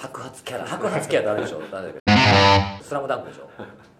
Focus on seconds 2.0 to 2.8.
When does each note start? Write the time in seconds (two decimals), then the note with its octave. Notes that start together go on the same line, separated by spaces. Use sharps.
2.08 G#2
2.16 C3
2.24 G#2
2.32 G2